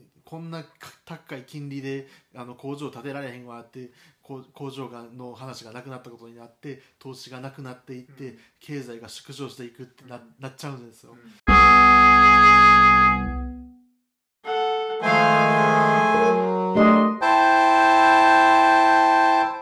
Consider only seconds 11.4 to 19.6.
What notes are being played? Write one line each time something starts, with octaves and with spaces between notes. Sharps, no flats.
C2 B3 G#4
A4 F#5
D#3 F3 G#3 A3 C5 F5 G#5
G#4 C5
F#3 A#4
A3 D4 G4 D#5 C6
E4 C5 G5 A5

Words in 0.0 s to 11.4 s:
こんな高い金利であの工場建てられへんわって工場がの話がなくなったことになって投資がなくなっていって、うん、経済が縮小していくってなうん、なっちゃうんですよ、